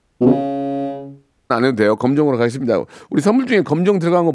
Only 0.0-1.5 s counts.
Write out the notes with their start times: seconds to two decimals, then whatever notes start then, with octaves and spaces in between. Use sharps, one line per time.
0.21 B2
0.26 C#3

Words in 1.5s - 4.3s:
안 해도 돼요. 검정으로 가겠습니다. 우리 선물 중에 검정 들어간 거